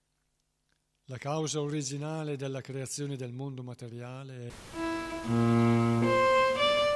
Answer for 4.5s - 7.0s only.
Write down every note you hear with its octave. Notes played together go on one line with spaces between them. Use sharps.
E4
A#2
C5
D5